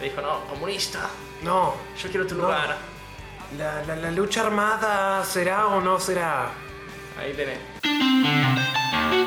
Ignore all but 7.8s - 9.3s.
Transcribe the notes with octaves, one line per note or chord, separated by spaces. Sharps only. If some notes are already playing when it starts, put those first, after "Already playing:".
D4
C4
D3
C3
C5
A5
D#2
F#4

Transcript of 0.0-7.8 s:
Le dijo, no, comunista, No, yo quiero tu No. lugar. la, la- la lucha armada será o no será. Ahí tenés.